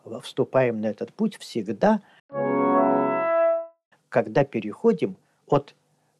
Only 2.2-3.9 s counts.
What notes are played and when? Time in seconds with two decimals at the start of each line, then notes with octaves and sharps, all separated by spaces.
2.33 C#2 C#3 F#3 B3 C#4 C#5
2.77 E4 E5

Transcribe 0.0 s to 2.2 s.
вступаем на этот путь всегда,